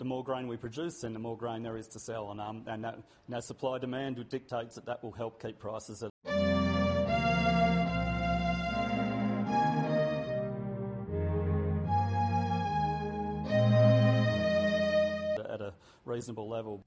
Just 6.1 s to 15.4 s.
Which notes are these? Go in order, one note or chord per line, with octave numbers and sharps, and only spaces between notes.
F2 C3 G3 A#3 D5
D2 C3 F3 A#3 F5
C2 A#2 F3 C4 F5
A#2 G#3 C4
D2 C3 D#3 A#3 G#5
D#5
C2 A#2 G3
F2 D#3 G#3
G2 F3 A#3 G#5
D#2 D#3 G#3
A#2 G#3 C4 D#5
F2 D#3 G#3